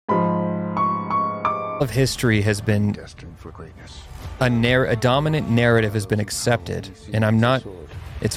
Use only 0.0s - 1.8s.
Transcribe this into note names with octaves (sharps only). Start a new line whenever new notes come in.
G#2 F3 B5
C#6
C#6
D6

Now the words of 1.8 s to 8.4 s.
of history has been Destined for greatness. a narr- a dominant narrative has been accepted, and I'm not. It's